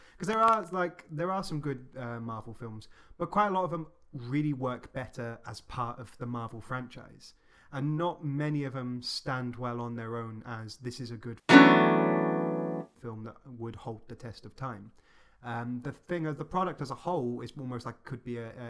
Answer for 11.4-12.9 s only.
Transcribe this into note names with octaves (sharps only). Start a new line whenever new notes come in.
E3 F#3 A3 B3 C#4 D4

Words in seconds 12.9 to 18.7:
film that would hold the test of time. Um, the thing of the product as a whole is almost like could be a,